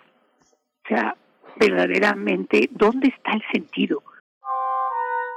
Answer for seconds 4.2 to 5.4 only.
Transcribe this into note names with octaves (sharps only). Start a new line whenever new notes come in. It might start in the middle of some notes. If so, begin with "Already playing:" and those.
C5 F#5 G5 C6 D6
B4 A#5